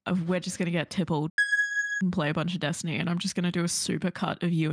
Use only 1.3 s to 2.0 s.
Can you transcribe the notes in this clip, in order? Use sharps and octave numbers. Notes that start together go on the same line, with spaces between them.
G#6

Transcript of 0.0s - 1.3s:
of we're just gonna get tippled